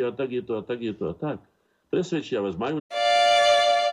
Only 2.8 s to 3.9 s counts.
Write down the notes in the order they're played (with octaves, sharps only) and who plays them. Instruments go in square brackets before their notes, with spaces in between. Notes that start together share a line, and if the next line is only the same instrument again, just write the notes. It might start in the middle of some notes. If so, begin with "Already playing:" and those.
[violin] D5 F5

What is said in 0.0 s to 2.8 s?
a tak je to a tak je to a tak. Presvedčia vás, majú